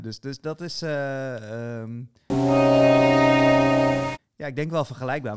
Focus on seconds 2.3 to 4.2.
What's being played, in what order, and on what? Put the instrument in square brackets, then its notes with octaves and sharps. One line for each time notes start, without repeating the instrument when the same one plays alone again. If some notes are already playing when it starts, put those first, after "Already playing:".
Already playing: [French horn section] C3 F#3 C#4
[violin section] D#4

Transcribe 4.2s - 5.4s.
ja, ik denk wel vergelijkbaar.